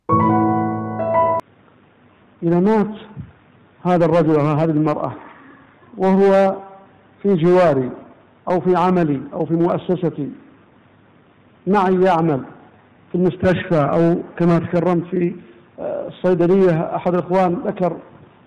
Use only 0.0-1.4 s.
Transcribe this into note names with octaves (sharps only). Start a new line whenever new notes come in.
A2 E3 C#6
B5
F#5
E5
B5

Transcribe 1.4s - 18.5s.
إذا مات هذا الرجل أو هذه المرأة وهو في جواري أو في عملي أو في مؤسستي معي يعمل؟ في المستشفى أو كما تكرمت في آه، الصيدلية أحد الإخوان ذكر